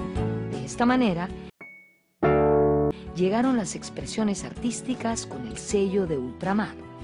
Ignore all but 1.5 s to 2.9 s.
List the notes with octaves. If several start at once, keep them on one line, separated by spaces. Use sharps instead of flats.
C#7
D2 F#4 A4 F5 C#6 D7